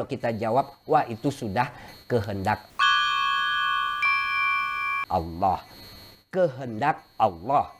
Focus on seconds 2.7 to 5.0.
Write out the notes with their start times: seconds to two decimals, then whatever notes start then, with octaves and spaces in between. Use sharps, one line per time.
2.79 C#6 D6 F#6 G#6 G7
4.02 C#6 D7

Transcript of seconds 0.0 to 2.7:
kita jawab, wah itu sudah kehendak